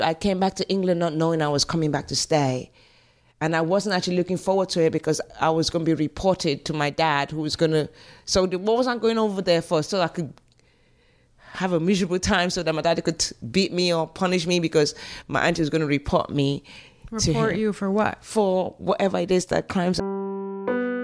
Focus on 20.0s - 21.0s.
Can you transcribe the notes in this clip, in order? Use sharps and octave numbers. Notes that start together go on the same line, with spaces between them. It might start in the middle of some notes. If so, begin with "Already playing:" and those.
Already playing: G3
B3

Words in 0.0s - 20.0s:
I came back to England not knowing I was coming back to stay. And I wasn't actually looking forward to it because I was going to be reported to my dad, who was going to. So what was I going over there for? So I could have a miserable time so that my daddy could beat me or punish me because my auntie was going to report me. Report you for what? For whatever it is that crimes